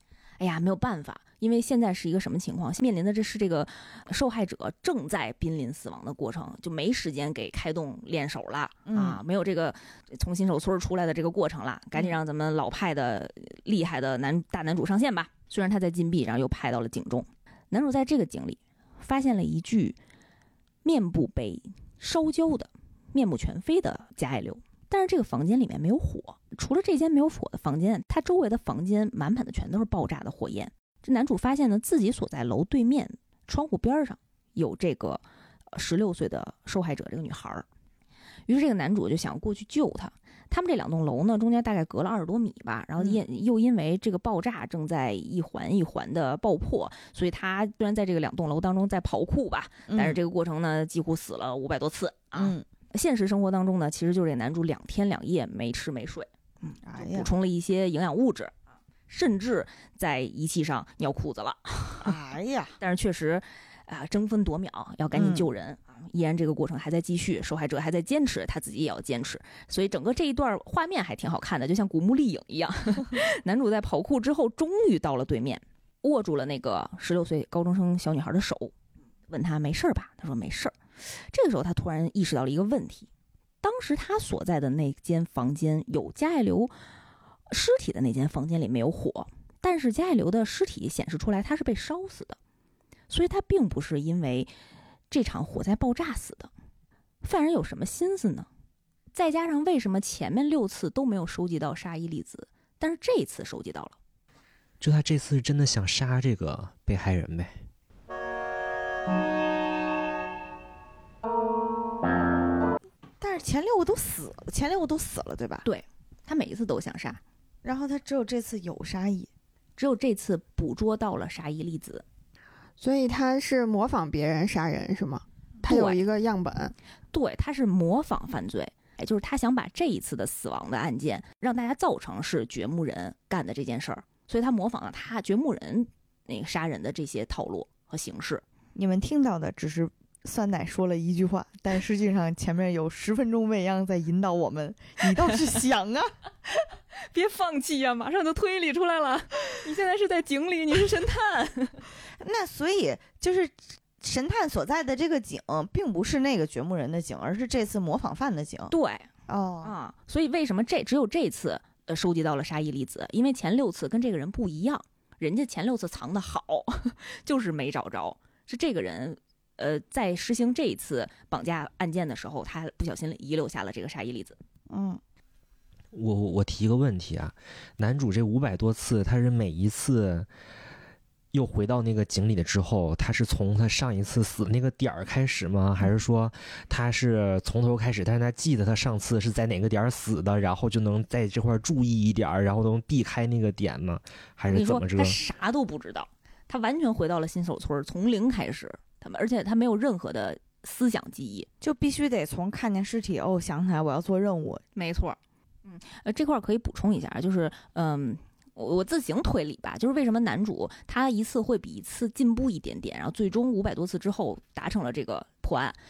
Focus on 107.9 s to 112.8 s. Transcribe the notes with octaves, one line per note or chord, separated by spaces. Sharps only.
A#3 F#4 C#5 D#5
F#3 D#4 A5
A3 A#3
F2
D4
A3 D4 B4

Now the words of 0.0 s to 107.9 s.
哎呀，没有办法，因为现在是一个什么情况？面临的这是这个受害者正在濒临死亡的过程，就没时间给开动练手了、啊，没有这个从新手村出来的这个过程了，赶紧让咱们老派的厉害的男大男主上线吧。虽然他在禁闭，然后又派到了井中，男主在这个井里发现了一具面部被烧焦的、面目全非的加爱流。但是这个房间里面没有火，除了这间没有火的房间，它周围的房间满满的全都是爆炸的火焰。这男主发现呢，自己所在楼对面窗户边上有这个十六岁的受害者这个女孩儿，于是这个男主就想过去救她。他们这两栋楼呢，中间大概隔了二十多米吧，然后因又因为这个爆炸正在一环一环的爆破，所以他虽然在这个两栋楼当中在跑酷吧，但是这个过程呢，几乎死了五百多次啊。嗯，现实生活当中呢，其实就是这男主两天两夜没吃没睡，嗯，补充了一些营养物质，甚至在仪器上尿裤子了。哎呀， 但是确实，啊、争分夺秒，要赶紧救人啊！依然这个过程还在继续，受害者还在坚持，他自己也要坚持，所以整个这一段画面还挺好看的，就像古墓丽影一样。男主在跑酷之后，终于到了对面，握住了那个十六岁高中生小女孩的手，问她没事儿吧？她说没事儿。这个时候，他突然意识到了一个问题：当时他所在的那间房间有加爱流尸体的那间房间里没有火，但是加爱流的尸体显示出来他是被烧死的，所以他并不是因为这场火灾爆炸死的。犯人有什么心思呢？再加上为什么前面六次都没有收集到沙伊粒子，但是这一次收集到了？就他这次是真的想杀这个被害人呗？